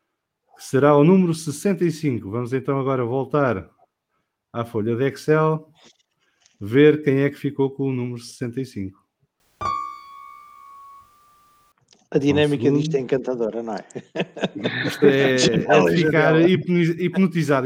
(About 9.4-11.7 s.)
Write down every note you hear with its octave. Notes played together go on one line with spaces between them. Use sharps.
C#6 D6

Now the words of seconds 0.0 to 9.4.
que será o número 65. Vamos então agora voltar à folha de Excel, ver quem é que ficou com o número 65.